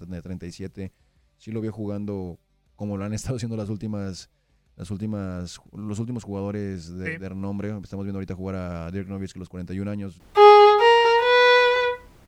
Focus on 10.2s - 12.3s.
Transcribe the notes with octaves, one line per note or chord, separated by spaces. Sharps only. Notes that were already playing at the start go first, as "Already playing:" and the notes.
G#4
A#4
B4